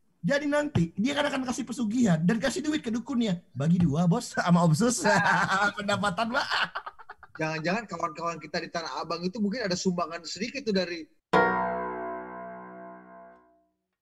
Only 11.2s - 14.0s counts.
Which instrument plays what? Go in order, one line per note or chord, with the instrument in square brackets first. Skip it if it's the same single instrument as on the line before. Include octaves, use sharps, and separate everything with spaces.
[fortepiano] B1 [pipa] F#3 A#4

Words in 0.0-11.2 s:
Jadi nanti dia kan akan kasih pesugihan dan kasih duit ke dukunnya. Bagi dua bos sama obsus. Pendapatan Pak. Jangan-jangan kawan-kawan kita di Tanah Abang itu mungkin ada sumbangan sedikit tuh dari